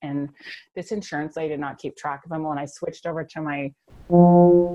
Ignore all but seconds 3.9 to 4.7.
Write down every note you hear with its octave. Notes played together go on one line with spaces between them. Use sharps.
F3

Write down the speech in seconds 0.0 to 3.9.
And this insurance lady did not keep track of them. When I switched over to my